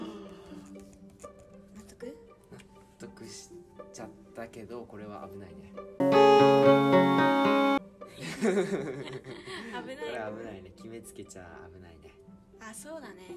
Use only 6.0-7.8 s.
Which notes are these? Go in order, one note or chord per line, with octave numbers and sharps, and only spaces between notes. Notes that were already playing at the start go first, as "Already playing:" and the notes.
Already playing: C#3 F#3
A3 G#4
C#3
C#3 C#4
F#3
D#4
G#3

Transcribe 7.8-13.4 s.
危これない危ないね。決めつけちゃ危ないね。あそうだね。